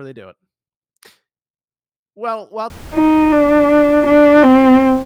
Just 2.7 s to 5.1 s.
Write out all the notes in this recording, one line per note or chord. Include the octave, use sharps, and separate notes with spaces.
D#4
D4
D4
C4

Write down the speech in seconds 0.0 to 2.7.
they do it. Well, while